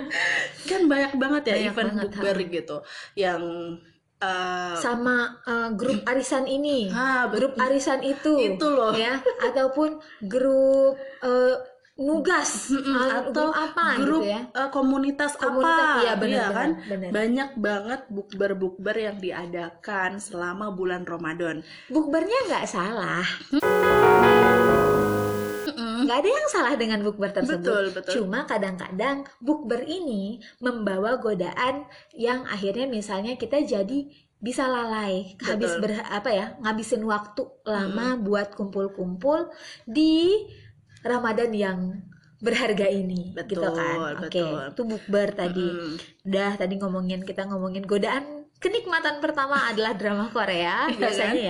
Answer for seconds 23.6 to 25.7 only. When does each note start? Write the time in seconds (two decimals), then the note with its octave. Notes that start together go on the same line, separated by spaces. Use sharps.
23.62 F#3 G#4 B4
23.83 G#4 B4
23.90 B1
24.02 F#4 A#4
24.17 A#2
24.23 G#4 B4
24.42 F#3 G#4 B4
24.69 G#1
24.95 G#2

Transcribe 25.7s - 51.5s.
Nggak ada yang salah dengan bukber tersebut. Betul betul. Cuma kadang-kadang bukber ini membawa godaan yang akhirnya misalnya kita jadi bisa lalai habis Betul. ber apa ya ngabisin waktu lama buat kumpul-kumpul di Ramadan yang berharga ini Betul, gitu kan oke betul. itu bukber tadi Mm-mm. udah tadi ngomongin kita ngomongin godaan kenikmatan pertama adalah drama Korea Iya biasanya kan?